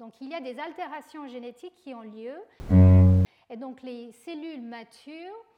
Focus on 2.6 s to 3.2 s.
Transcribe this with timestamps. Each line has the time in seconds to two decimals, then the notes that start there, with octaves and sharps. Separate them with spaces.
2.73 F#2